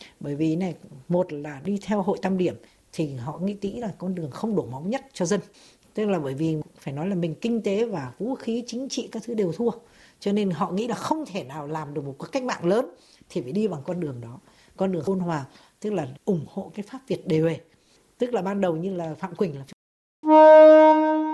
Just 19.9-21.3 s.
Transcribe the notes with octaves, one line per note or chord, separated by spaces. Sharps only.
D#4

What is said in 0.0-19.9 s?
Bởi vì này, một là đi theo hội tam điểm thì họ nghĩ kỹ là con đường không đổ máu nhất cho dân. Tức là bởi vì phải nói là mình kinh tế và vũ khí chính trị các thứ đều thua. Cho nên họ nghĩ là không thể nào làm được một cuộc cách mạng lớn thì phải đi bằng con đường đó. Con đường ôn hòa, tức là ủng hộ cái pháp Việt đề huề. Tức là ban đầu như là Phạm Quỳnh là